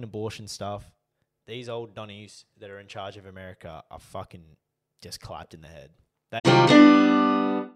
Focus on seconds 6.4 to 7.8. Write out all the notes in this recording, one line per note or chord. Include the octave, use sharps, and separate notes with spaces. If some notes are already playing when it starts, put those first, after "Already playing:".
C3 D#3 F#3 G3 F4 G4
G3 B3 D4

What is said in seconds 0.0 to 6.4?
abortion stuff. These old donnies that are in charge of America are fucking just clapped in the head. They